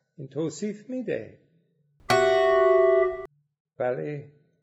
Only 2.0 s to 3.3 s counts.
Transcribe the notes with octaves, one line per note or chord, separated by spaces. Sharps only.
F#4 G4 E5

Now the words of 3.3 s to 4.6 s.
ولی